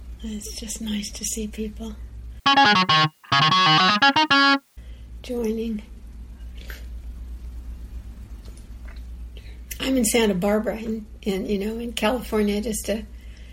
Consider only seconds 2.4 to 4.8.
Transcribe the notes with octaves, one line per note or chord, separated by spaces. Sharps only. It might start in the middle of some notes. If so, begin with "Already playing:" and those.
C#4
C#4
G#3
F#3
D#3
C#3
D#3
F#3
D#3
F#3
G#3
C#4
D#4
C#4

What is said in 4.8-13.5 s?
joining. I'm in Santa Barbara, in, in you know, in California, just a,